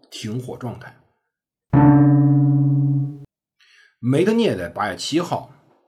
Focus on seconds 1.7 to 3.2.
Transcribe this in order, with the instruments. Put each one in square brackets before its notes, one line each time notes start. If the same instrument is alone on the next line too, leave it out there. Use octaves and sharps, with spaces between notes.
[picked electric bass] C#3 C#4 D4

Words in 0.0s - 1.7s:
停火状态。